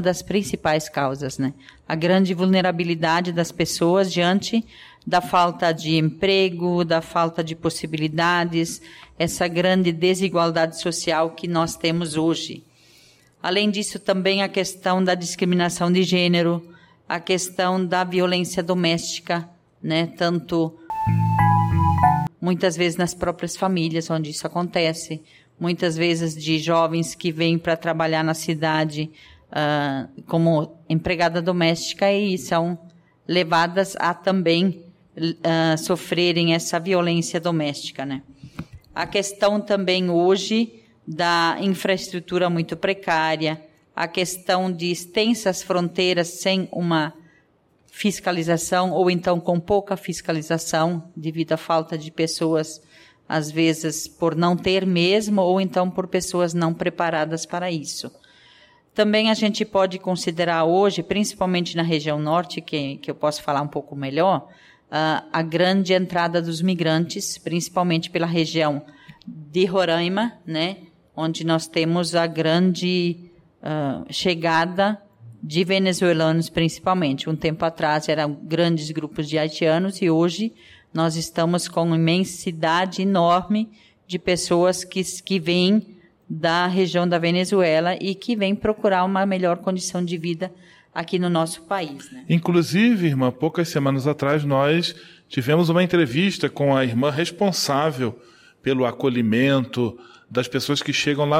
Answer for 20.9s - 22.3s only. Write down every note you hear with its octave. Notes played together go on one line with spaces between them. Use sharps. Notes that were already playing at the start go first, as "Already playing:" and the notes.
Already playing: A5
A2 E3
A2 E3 G#5 B5
F#2 C#3 E3
B5
C#3 E3 F#5 A5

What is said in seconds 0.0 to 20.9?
das principais causas, né? A grande vulnerabilidade das pessoas diante da falta de emprego, da falta de possibilidades, essa grande desigualdade social que nós temos hoje. Além disso, também a questão da discriminação de gênero, a questão da violência doméstica, né? Tanto